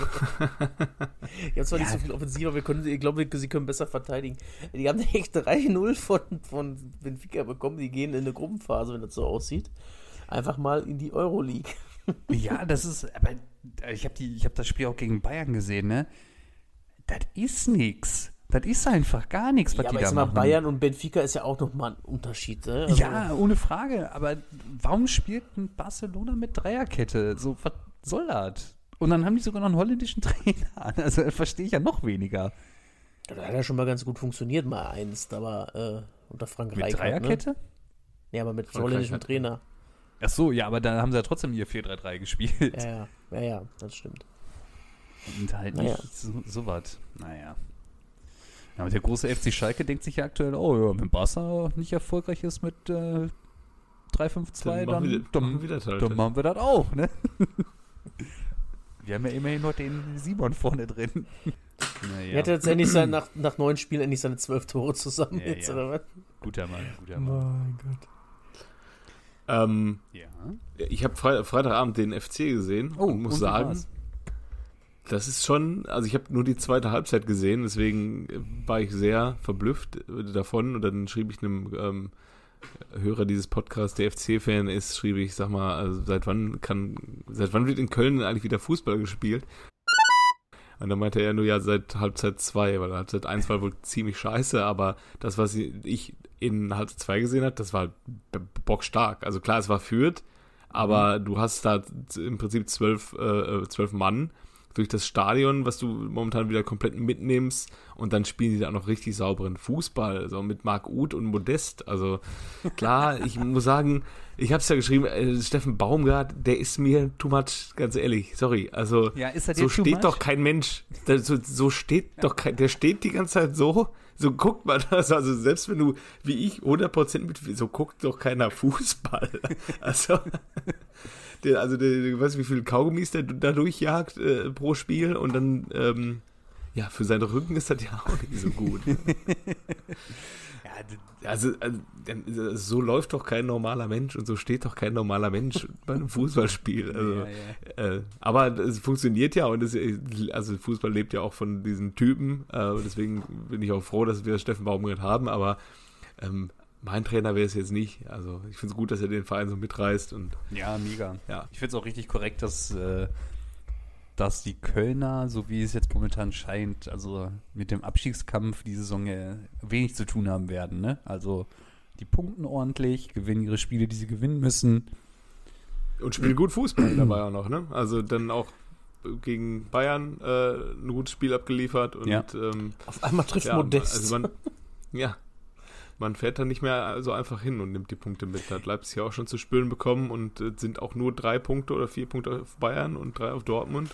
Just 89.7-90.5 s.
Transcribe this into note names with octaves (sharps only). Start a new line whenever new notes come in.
F6
F#6
A5
F#6
B5